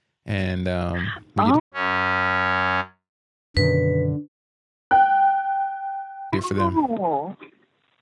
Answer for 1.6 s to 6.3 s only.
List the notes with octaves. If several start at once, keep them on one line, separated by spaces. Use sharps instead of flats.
F#2 C#4
F#2 B2 D3 D#3 B4
G5 F#6